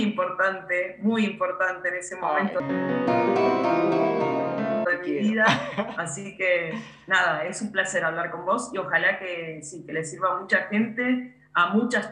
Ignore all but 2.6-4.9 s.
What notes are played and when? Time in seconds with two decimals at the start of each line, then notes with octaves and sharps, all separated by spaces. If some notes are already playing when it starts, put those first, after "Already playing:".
Already playing: C#3 C#4 D#4
2.69 F#3
2.89 B3
3.07 A#2 D#4 F4
3.27 G3
3.36 E4 F#4
3.46 C4
3.63 E3 D#4 F4
3.83 G3
3.92 E4 F#4
4.02 A#3
4.20 C#3 D#4 F4
4.39 F3
4.58 A3